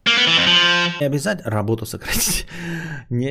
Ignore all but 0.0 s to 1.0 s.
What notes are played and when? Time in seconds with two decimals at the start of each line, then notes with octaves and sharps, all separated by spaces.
0.07 A#3
0.17 B3
0.27 E3
0.37 F2
0.47 F3